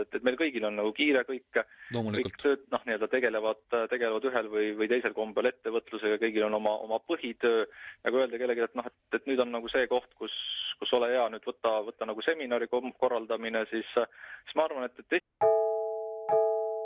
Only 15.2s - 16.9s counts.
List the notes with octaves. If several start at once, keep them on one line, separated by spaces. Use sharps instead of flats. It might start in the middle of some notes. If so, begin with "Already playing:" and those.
A4 E5 G#5
A4 E5 G#5